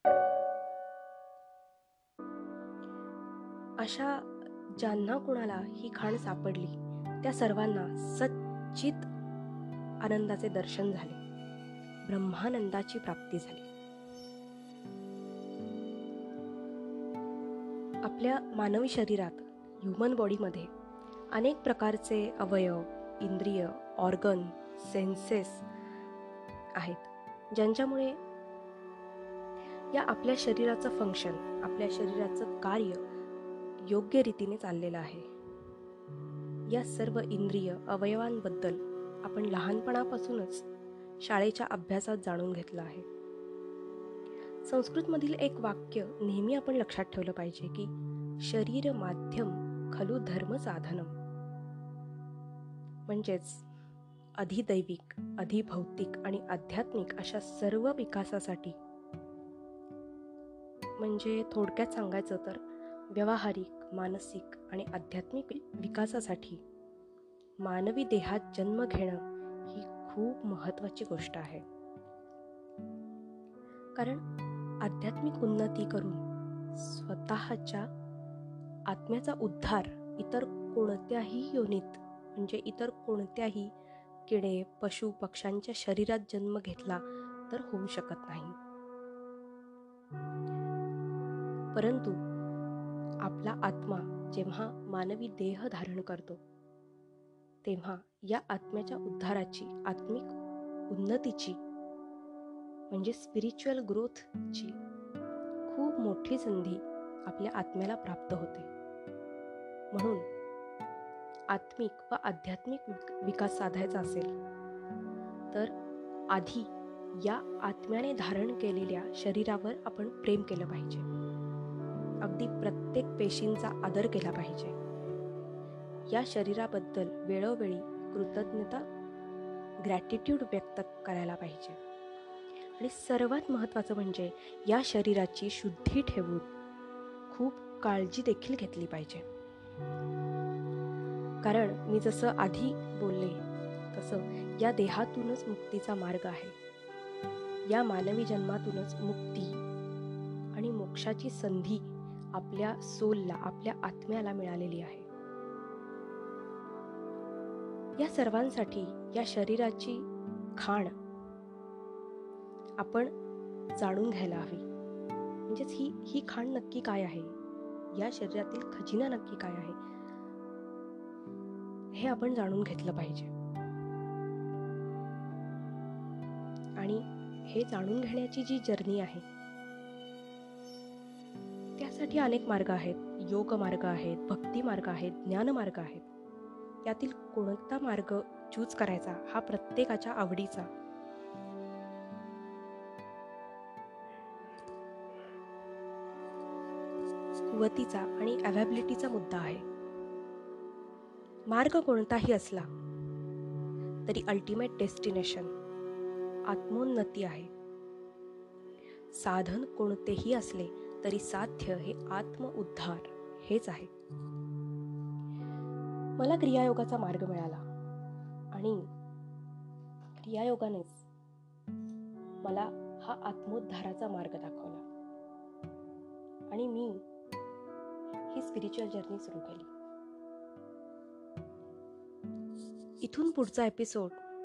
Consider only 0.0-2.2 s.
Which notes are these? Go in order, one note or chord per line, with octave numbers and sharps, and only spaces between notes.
C#5 D5 F#5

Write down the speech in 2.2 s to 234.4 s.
अशा ज्यांना कुणाला ही खाण सापडली त्या सर्वांना सच्चित आनंदाचे दर्शन झाले. ब्रह्मानंदाची प्राप्ती झाली. आपल्या मानवी शरीरात ह्युमन बॉडीमध्ये अनेक प्रकारचे अवयव इंद्रिय ऑर्गन सेन्सेस आहेत ज्यांच्यामुळे या आपल्या शरीराचं फंक्शन आपल्या शरीराचं कार्य योग्य रीतीने चाललेलं आहे. या सर्व इंद्रिय अवयवांबद्दल आपण लहानपणापासूनच शाळेच्या अभ्यासात जाणून घेतलं आहे. संस्कृतमधील एक वाक्य नेहमी आपण लक्षात ठेवलं पाहिजे की शरीर माध्यम खलू धर्म साधनम. म्हणजेच अधिदैविक अधिभौतिक आणि आध्यात्मिक अशा सर्व विकासासाठी. म्हणजे थोडक्यात सांगायचं तर व्यावहारिक मानसिक आणि आध्यात्मिक विकासासाठी मानवी देहात जन्म घेणं ही खूप महत्त्वाची गोष्ट आहे. कारण आध्यात्मिक उन्नती करून स्वतःच्या आत्म्याचा उद्धार इतर कोणत्याही योनीत म्हणजे इतर कोणत्याही किडे पशु पक्ष्यांच्या शरीरात जन्म घेतला तर होऊ शकत नाही. परंतु आपला आत्मा जेव्हा मानवी देह धारण करतो तेव्हा या आत्म्याच्या उद्धाराची आत्मिक उन्नतीची म्हणजे स्पिरिच्युअल ग्रोथची खूप मोठी संधी आपल्या आत्म्याला प्राप्त होते. म्हणून आत्मिक व आध्यात्मिक विकास साधायचा असेल तर आधी या आत्म्याने धारण केलेल्या शरीरावर आपण प्रेम केलं पाहिजे. अगदी प्रत्येक पेशींचा आदर केला पाहिजे. या शरीराबद्दल वेळोवेळी कृतज्ञता ग्रॅटिट्यूड व्यक्त करायला पाहिजे. आणि सर्वात महत्त्वाचं म्हणजे या शरीराची शुद्धी ठेवून खूप काळजी देखील घेतली पाहिजे. कारण मी जसं आधी बोलले तसं या देहातूनच मुक्तीचा मार्ग आहे. या मानवी जन्मातूनच मुक्ती आणि मोक्षाची संधी आपल्या सोलला आपल्या आत्म्याला मिळालेली आहे. या सर्वांसाठी या शरीराची खाण आपण जाणून घ्यायला हवी. म्हणजेच ही ही खाण नक्की काय आहे? या शरीरातील खजिना नक्की काय आहे? हे आपण जाणून घेतलं पाहिजे. आणि हे जाणून घेण्याची जी जर्नी आहे त्यासाठी अनेक मार्ग आहेत. योग मार्ग आहेत भक्ती मार्ग आहेत ज्ञान मार्ग आहेत. यातील कोणता मार्ग चूज करायचा हा प्रत्येकाच्या आवडीचा. कुवतीचा आणि अव्हॅबिलिटीचा मुद्दा आहे. मार्ग कोणताही असला तरी अल्टिमेट डेस्टिनेशन आत्मोन्नती आहे. साधन कोणतेही असले तरी साध्य हे आत्मउद्धार हेच आहे. मला क्रियायोगाचा मार्ग मिळाला आणि क्रियायोगानेच मला हा आत्मोद्धाराचा मार्ग दाखवला. आणि मी ही स्पिरिच्युअल जर्नी सुरू केली. इथून पुढचा एपिसोड